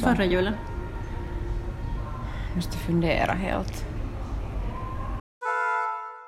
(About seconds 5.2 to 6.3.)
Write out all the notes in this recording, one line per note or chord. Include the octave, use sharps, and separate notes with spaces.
A4 B4 F5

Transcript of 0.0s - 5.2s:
förra julen? måste fundera helt.